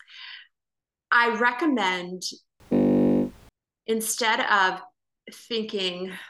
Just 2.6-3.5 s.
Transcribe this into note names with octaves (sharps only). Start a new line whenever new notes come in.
G1